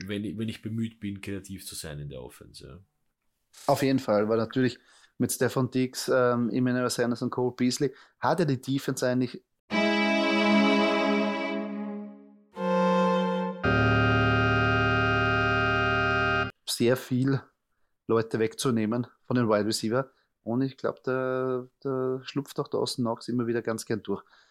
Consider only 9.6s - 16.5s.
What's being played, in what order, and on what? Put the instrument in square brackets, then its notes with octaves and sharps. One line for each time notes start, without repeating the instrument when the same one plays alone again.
[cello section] G#3 C#4 [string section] E4
[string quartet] F#3 A#4 C5 A5
[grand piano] D1 [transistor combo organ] G4 D#5 F5